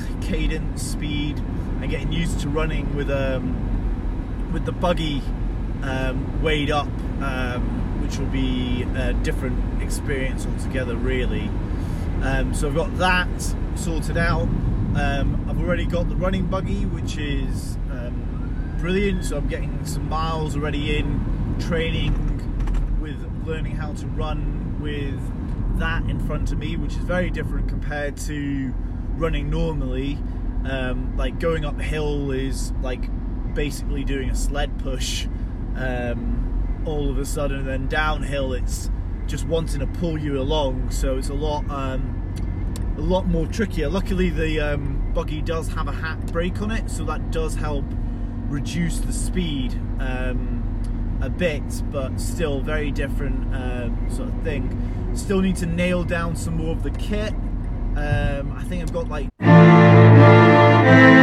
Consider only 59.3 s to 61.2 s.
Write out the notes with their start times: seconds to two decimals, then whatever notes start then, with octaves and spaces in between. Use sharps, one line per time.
59.43 A2 E3 D4 F4
60.14 D4 F4
60.84 A2 E3 C4 E4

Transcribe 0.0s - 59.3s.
cadence speed, and getting used to running with um, with the buggy um, weighed up, um, which will be a different experience altogether, really. Um, so I've got that sorted out. Um, I've already got the running buggy, which is um, brilliant. So I'm getting some miles already in, training learning how to run with that in front of me, which is very different compared to running normally. Um, like going uphill is like basically doing a sled push um, all of a sudden, and then downhill it's just wanting to pull you along. So it's a lot, um, a lot more trickier. Luckily, the um, buggy does have a hat brake on it, so that does help reduce the speed um, a bit, but still very different um, sort of thing. Still need to nail down some more of the kit. Um, I think I've got like